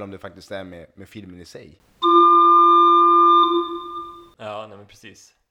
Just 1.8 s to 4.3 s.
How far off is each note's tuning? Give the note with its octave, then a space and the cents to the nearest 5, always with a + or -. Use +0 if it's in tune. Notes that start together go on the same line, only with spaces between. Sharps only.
F4 -30 D6 +40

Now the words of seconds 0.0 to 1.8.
om det faktiskt är med, med filmen i sig.